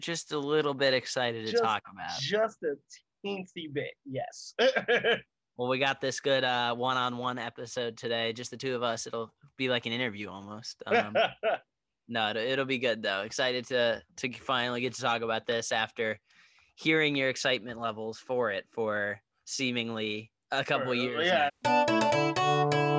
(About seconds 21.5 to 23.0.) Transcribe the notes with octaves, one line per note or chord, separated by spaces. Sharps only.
B3 D4
A3 E4
D4
D3 E4
D3 F#4
E4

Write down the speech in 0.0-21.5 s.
just a little bit excited to Just- talk about. Just a teensy bit, yes. Well, we got this good uh, one-on-one episode today, just the two of us. It'll be like an interview almost. Um, no, it'll, it'll be good though. Excited to to finally get to talk about this after hearing your excitement levels for it for seemingly a couple years. Yeah,